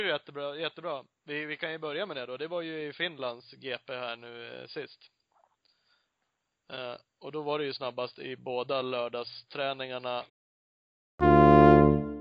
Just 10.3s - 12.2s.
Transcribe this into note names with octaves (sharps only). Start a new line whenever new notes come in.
D2 F4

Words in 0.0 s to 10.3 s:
du jättebra, jättebra. Vi, vi kan ju börja med det då. Det var ju i Finlands GP här nu eh, sist. Eh, och då var det ju snabbast i båda lördagsträningarna